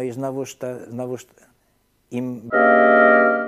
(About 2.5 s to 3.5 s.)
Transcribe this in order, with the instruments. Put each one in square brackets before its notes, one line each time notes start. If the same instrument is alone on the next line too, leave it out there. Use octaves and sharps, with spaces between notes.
[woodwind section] G2 C#3 A#3 D#5 E5 F6